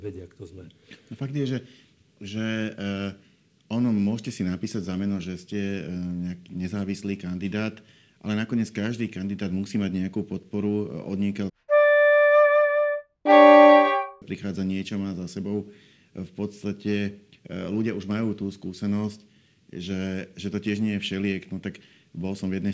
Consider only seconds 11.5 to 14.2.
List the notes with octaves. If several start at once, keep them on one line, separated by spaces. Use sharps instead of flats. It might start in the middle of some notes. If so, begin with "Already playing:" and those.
D5
D4 G4 C#5 G5